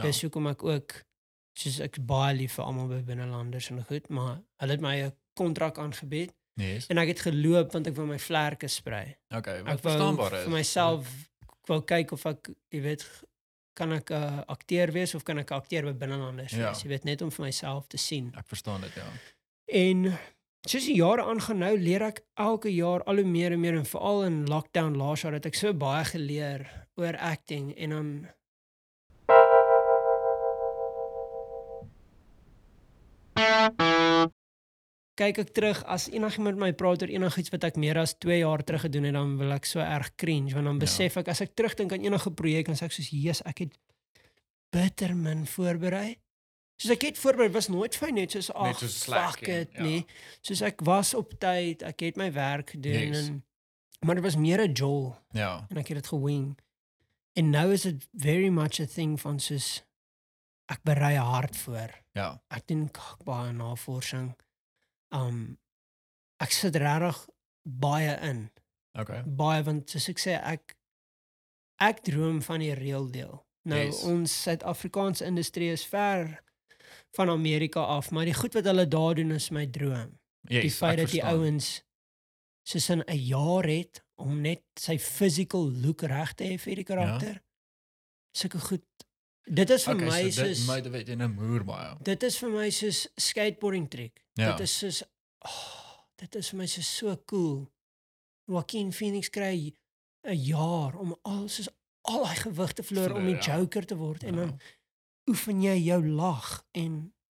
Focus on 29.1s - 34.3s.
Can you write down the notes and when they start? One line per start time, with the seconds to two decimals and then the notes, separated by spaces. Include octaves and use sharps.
29.29 A#4 C5 E5 G5 B5 F6
33.37 A3
33.80 E3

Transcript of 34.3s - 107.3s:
kyk ek terug as enigiemand met my praat oor enigiets wat ek meer as 2 jaar terug gedoen het dan wil ek so erg cringe want dan Ja. besef ek as ek terugdink aan enige projek dan sê ek soos Jesus ek het bitter min voorberei. Soos ek het voorberei was nooit fyn net soos ag so fuck it ja. nee. Soos ek was op tyd, ek het my werk gedoen Yes. en maar dit was meer 'n jol Ja. en ek het dit gewing. En nou is dit very much a thing van soos ek berei hard voor. Ja. Ek doen baie navorsing. Um ek sit regtig baie in. Okay. Baie want soos ek sê ek ek droom van die reël deel. Nou Yes. ons Suid-Afrikaanse industrie is ver van Amerika af, maar die goed wat hulle daar doen is my droom Yes, die feit dat die ouens soos in 'n jaar het om net sy physical look reg te hê vir die karakter. Sulke goed. Dit is vir okay, my so soos motivate in 'n moer baie. dit is vir my soos skateboarding trick. Ja. Dit is soos oh, dit is vir my soos so cool. Joaquin Phoenix kry 'n jaar om al soos al hy gewig te verloor om die ja. Joker te word en Ja. dan oefen jy jou lag en